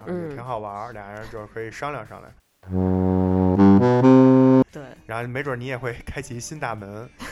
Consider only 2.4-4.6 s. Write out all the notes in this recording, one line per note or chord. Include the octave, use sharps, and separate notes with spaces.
F#2
G2
B2
C3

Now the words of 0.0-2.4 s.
挺好玩儿，俩人就是可以商量商量。